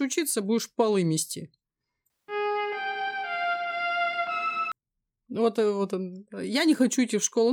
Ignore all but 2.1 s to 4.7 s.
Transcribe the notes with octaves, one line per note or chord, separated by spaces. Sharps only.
G#4
G5
F5
F5
E6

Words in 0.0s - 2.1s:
учиться, будешь полы мести».